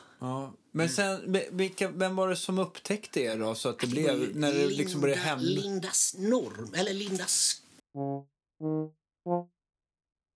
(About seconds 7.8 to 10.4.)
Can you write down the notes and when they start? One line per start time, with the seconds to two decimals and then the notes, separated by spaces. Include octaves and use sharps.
7.96 C#3
8.61 D#3
9.26 F3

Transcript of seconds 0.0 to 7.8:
Ja. Men sen, vilka, vem var det som upptäckte er då? Så att det blev, när det liksom började hända? Linda Norm, eller Linda S-